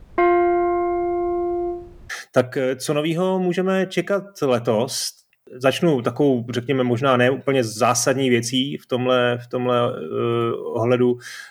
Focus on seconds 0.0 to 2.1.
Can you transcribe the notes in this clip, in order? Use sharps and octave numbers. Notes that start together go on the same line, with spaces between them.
F4 F5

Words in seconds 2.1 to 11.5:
Tak eh, co novýho můžeme čekat letos? Začnu takovou, řekněme, možná ne úplně zásadní věcí v tomhle, v tomhle uh, ohledu. Uh,